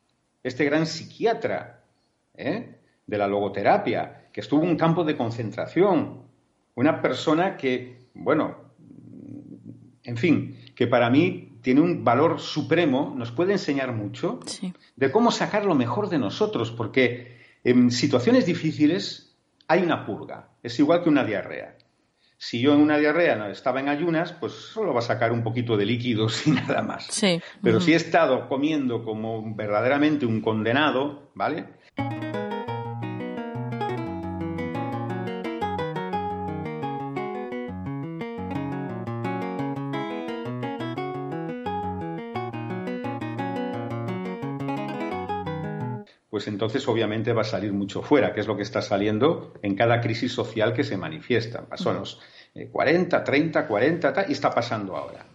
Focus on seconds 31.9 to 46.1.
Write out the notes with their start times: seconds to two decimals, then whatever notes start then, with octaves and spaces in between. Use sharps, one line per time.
31.99 A#2 C#4
32.11 D#4
32.16 A#2
32.22 D#4
32.34 G#3 B4
32.51 B3 A#4
32.68 A#2 A#4
32.85 A#2
33.02 F#3 D#4
33.20 B3
33.37 A#3
33.55 B2
33.72 A#3
33.81 G#4
33.89 B2 F#4
33.97 E4
34.06 F#2
34.23 F#2
34.41 E3
34.58 B3
34.75 A#2 C#4
34.92 A#2
35.10 F#3
35.27 A#3
35.44 A#3 E4
35.61 F#2 G#4
35.79 D#3 B4
35.96 F#3 A#4
36.13 F#2 G#4
36.30 F#2
36.48 D#3
36.65 A#3
36.82 C#3 G#4
37.00 C#3
37.17 G#3 F#4
37.35 B3
37.52 B3
37.68 F#2
37.86 C#3
38.03 E3
38.21 A#3
38.38 F#2
38.51 C#4
38.55 C#3 D#4
38.72 F#3
38.89 A#2
39.07 A#2
39.24 F#3 C#4
39.42 A#3
39.59 C#3
39.76 C#3
39.93 G#3 E4
40.10 B3
40.28 A#3
40.45 B2
40.63 A#3 C#4
40.80 B2 E4
40.96 C#3 F#4
41.14 C#3
41.32 E3
41.49 B3
41.66 F#2 G#4
41.83 F#2
42.01 E3
42.18 A#3
42.35 A#2 F#4
42.53 A#2 D#4
42.70 F#3
42.87 B3
43.04 A#2 C#4
43.21 A#2 D#4
43.39 F#3 C#4
43.56 B3
43.73 A#2
43.90 A#2
44.08 F#3
44.25 A#3
44.42 C#3
44.60 C#3
44.68 C#4
44.77 G#3 D#4
44.88 D#4
44.94 B3
45.00 E4
45.11 F#2 F#4
45.28 F#2 G#4
45.46 D#3 B4
45.64 G#3
45.80 B2